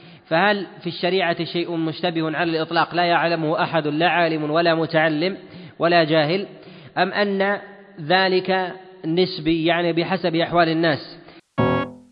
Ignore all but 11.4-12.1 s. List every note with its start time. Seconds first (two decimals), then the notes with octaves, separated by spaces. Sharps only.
11.58 E1 C#4